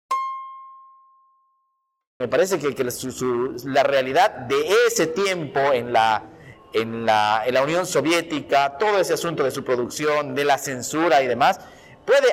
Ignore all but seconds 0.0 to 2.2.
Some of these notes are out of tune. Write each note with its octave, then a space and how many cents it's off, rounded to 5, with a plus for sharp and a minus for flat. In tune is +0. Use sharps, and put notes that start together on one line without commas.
C6 +30